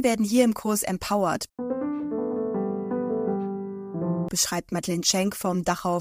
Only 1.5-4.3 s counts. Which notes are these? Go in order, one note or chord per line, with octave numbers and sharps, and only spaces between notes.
B3
C4
D4
D4
A3
B3
B3
A3
G3
B3
A3
G3
E3
F3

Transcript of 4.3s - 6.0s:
beschreibt Madeleine Schenk vom Dachauer